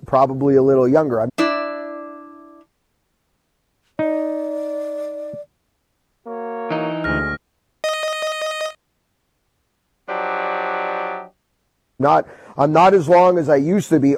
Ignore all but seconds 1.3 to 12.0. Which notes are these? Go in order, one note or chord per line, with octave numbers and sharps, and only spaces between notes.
D4 E4 D5
D#4 D5
A#3 F#4 C#5
E3 D#4
D2 G#3 C#4 F6 A#6
D#5
F3 F#3 D4 G4 D5 D#5